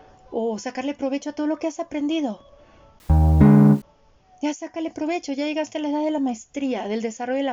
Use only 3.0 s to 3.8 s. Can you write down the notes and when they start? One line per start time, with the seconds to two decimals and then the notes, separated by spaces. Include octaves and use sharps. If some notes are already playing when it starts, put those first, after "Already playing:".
3.10 D#2
3.41 D3 G#3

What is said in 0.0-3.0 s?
o sacarle provecho a todo lo que has aprendido.